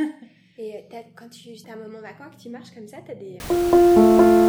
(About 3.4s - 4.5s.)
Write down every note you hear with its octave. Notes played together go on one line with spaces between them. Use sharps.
F4
F4
A3
F4